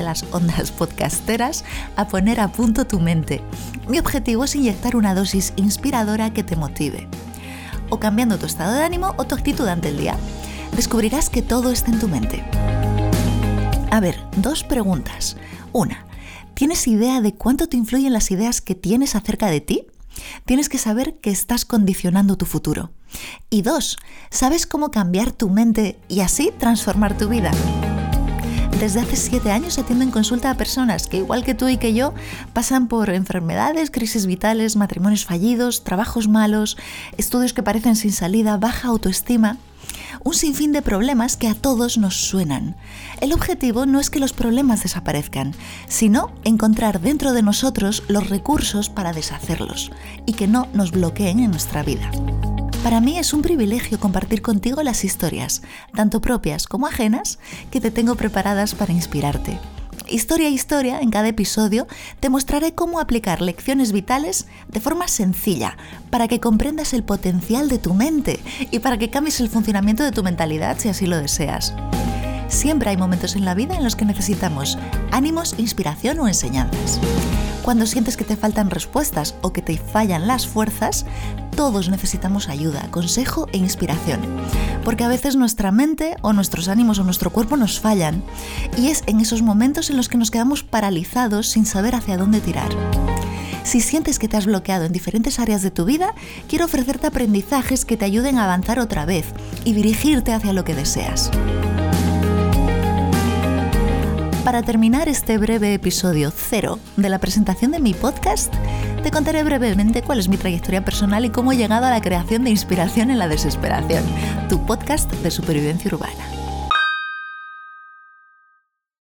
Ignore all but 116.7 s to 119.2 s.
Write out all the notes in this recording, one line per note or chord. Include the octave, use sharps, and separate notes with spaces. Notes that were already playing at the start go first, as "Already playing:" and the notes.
D#6 G6